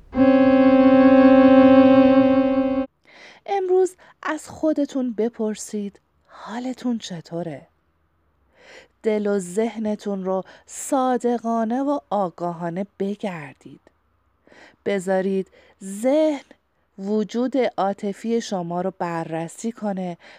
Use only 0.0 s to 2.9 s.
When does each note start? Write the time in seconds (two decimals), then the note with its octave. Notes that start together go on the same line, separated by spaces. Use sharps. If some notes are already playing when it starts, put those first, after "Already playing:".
0.15 C4 C#4